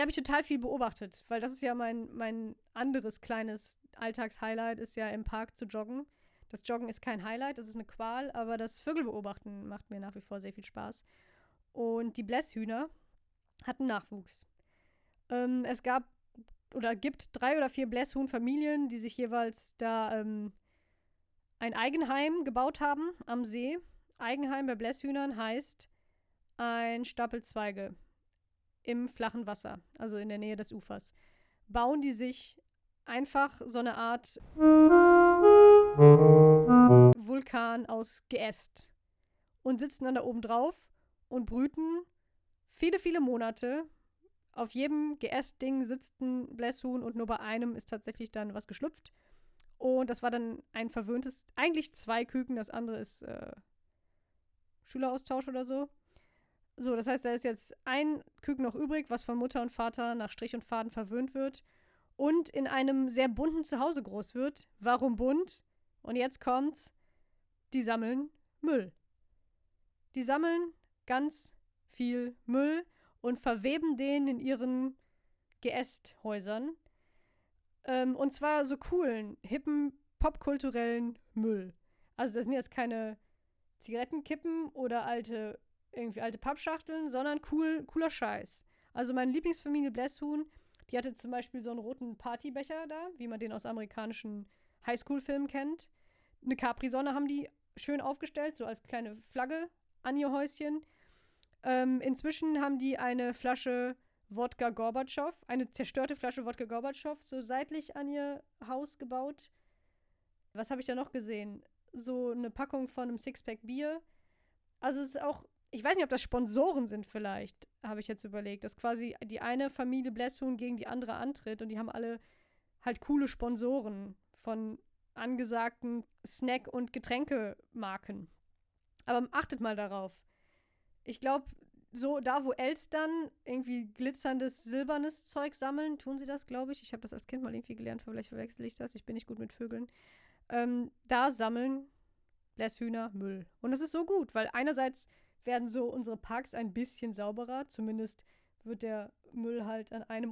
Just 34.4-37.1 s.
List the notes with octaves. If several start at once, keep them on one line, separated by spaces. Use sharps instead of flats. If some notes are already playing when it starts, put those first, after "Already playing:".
D#4
F4
G#4
D3
D#3
B3
B2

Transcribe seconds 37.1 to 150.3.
Vulkan aus Geäst und sitzen dann da oben drauf und brüten viele, viele Monate. Auf jedem Geäst-Ding sitzt ein Blässhuhn und nur bei einem ist tatsächlich dann was geschlüpft. Und das war dann ein verwöhntes, eigentlich zwei Küken, das andere ist äh, Schüleraustausch oder so. So, das heißt, da ist jetzt ein Küken noch übrig, was von Mutter und Vater nach Strich und Faden verwöhnt wird und in einem sehr bunten Zuhause groß wird. Warum bunt? Und jetzt kommt's, die sammeln Müll. Die sammeln ganz viel Müll und verweben den in ihren Geästhäusern. Ähm, und zwar so coolen, hippen, popkulturellen Müll. Also das sind jetzt keine Zigarettenkippen oder alte, irgendwie alte Pappschachteln, sondern cool, cooler Scheiß. Also meine Lieblingsfamilie Blässhuhn, die hatte zum Beispiel so einen roten Partybecher da, wie man den aus amerikanischen Highschool-Filmen kennt. Eine Capri-Sonne haben die schön aufgestellt, so als kleine Flagge an ihr Häuschen. Ähm, inzwischen haben die eine Flasche Wodka Gorbatschow, eine zerstörte Flasche Wodka Gorbatschow, so seitlich an ihr Haus gebaut. Was habe ich da noch gesehen? So eine Packung von einem Sixpack Bier. Also es ist auch, ich weiß nicht, ob das Sponsoren sind vielleicht, habe ich jetzt überlegt, dass quasi die eine Familie Blässhuhn gegen die andere antritt und die haben alle halt coole Sponsoren von angesagten Snack- und Getränkemarken. Aber achtet mal darauf. Ich glaube, so da, wo Elstern irgendwie glitzerndes, silbernes Zeug sammeln, tun sie das, glaube ich. Ich habe das als Kind mal irgendwie gelernt, vielleicht verwechsel ich das. Ich bin nicht gut mit Vögeln. Ähm, da sammeln Blässhühner Müll. Und das ist so gut, weil einerseits werden so unsere Parks ein bisschen sauberer, zumindest wird der Müll halt an einem